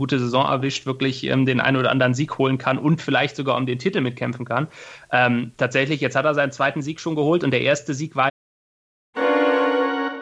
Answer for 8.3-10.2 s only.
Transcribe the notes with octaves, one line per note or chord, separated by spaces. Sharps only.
C#4 D4 F4 A#4 B4 C#5 F#5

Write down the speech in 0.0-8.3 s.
gute Saison erwischt, wirklich ähm, den einen oder anderen Sieg holen kann und vielleicht sogar um den Titel mitkämpfen kann. Ähm, tatsächlich, jetzt hat er seinen zweiten Sieg schon geholt und der erste Sieg war